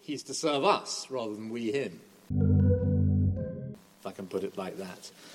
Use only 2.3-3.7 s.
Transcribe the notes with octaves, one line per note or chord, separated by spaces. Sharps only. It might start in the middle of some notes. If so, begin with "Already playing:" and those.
Already playing: F#2 D3 G3 B3
A#4
B4
F#2 D3 G3 B3
C3 F3 G#3 C5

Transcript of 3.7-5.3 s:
if I can put it like that.